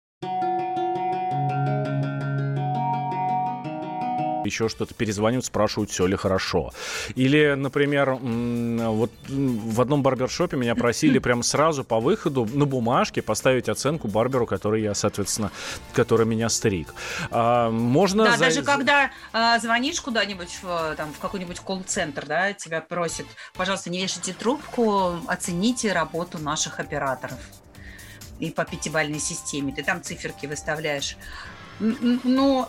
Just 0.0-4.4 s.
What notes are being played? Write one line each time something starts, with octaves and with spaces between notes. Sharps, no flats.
F#3
F4
F#3
F4
F#3
F#3
C#3
C#3
G#3
C#3
C#3
C#3
G#4
F#3
A#3
A#3
F#3
A#3
B3
D#3
F#3
B3
D#3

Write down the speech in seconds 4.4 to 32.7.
еще что-то, перезванивают, спрашивают, все ли хорошо. Или, например, вот в одном барбершопе меня просили прямо сразу по выходу на бумажке поставить оценку барберу, который я, соответственно, который меня стриг. А, можно да, за- даже когда э, звонишь куда-нибудь в, там, в какой-нибудь колл-центр, да, тебя просят, пожалуйста, не вешайте трубку, оцените работу наших операторов. И по пятибалльной системе. Ты там циферки выставляешь. Ну,